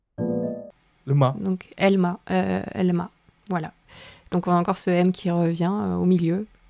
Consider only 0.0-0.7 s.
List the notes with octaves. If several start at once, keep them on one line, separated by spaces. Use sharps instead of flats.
A#2 F3 G#3 B3 D5
D5
D#5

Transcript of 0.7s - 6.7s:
Lma. Donc Elma. Euh, Elma. Voilà. Donc on a encore ce M qui revient euh, au milieu.